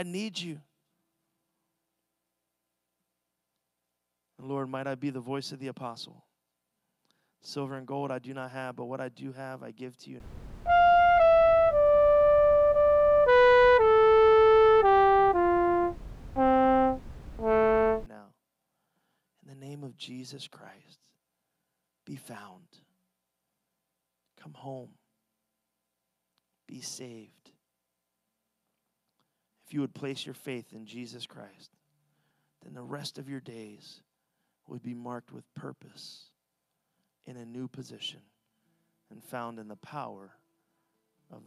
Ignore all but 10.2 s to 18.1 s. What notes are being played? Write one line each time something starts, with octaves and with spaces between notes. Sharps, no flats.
F5
E5
D5
D5
B4
A4
G4
F4
C4
A3